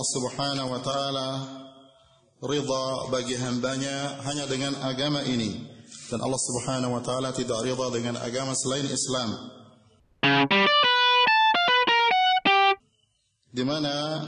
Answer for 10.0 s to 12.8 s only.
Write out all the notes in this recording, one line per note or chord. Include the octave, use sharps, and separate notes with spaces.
C#3
G3
D5
B4
A5
F5
B4
A#4
F#5
G4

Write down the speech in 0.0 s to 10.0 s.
Subhanahu wa taala ridha bagi hambanya hanya dengan agama ini. Dan Allah Subhanahu wa taala tidak ridha dengan agama selain Islam.